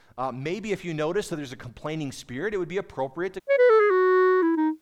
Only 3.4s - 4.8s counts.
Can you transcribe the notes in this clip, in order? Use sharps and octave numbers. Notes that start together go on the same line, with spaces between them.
C#5
B4
A4
G#4
F#4
E4
D#4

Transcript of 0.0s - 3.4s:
Uh, maybe if you notice that there's a complaining spirit, it would be appropriate to